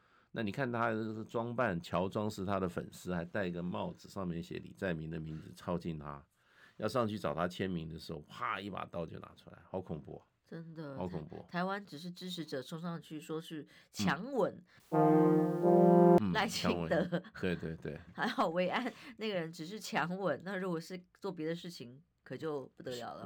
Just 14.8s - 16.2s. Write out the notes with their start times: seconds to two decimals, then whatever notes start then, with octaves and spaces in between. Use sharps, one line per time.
14.92 D#3 F3
15.63 F3 G3